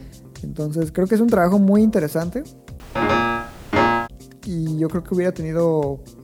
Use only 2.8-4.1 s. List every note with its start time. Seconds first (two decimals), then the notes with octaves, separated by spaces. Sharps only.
2.95 A#2
3.02 G#2
3.09 A#2
3.73 G#2
3.76 A#2